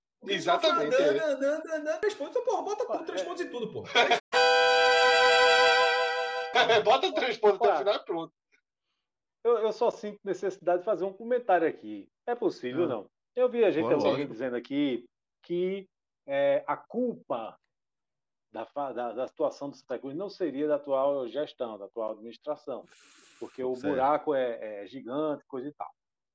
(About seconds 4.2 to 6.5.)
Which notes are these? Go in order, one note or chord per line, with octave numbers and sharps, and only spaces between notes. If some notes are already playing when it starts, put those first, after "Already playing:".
B4 E5 G5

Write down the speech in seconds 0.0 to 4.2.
Exatamente. Andando, é. andando, andando, três pontos, porra, bota três pontos e tudo, porra.